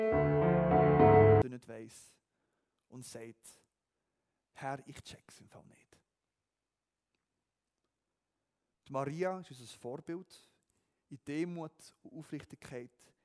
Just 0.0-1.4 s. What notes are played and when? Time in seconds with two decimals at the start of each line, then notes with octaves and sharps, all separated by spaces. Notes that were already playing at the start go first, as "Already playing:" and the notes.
Already playing: A3
0.12 D2
0.42 F3
0.71 D2
0.99 G#2 A3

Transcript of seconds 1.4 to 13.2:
sie nicht weiß und sagt, Herr, ich check's im Fall nicht. Die Maria ist unser Vorbild in Demut und Aufrichtigkeit,